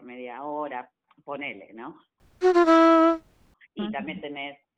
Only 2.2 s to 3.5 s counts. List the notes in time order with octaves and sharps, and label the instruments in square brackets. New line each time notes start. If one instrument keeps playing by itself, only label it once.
[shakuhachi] F#4
F4
E4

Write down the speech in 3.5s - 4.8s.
Y también tenés